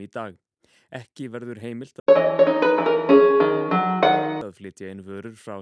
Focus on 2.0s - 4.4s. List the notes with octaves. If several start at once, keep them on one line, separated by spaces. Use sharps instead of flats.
C#5
E3 D#5
C#5
D#4
B4
E3
A#4
C#4 G#4
D#3
F#3
D#3 F#5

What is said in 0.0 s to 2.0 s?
í dag. Ekki verður heimilt